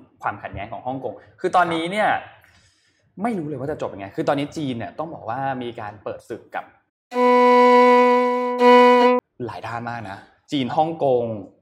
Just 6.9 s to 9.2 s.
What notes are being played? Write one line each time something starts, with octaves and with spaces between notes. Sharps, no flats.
B3
B3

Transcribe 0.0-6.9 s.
ความขัดแย้งของฮ่องกงคือตอนนี้เนี่ยไม่รู้เลยว่าจะจบยังไง คือตอนนี้จีนเนี่ยต้องบอกว่ามีการเปิดศึกกับ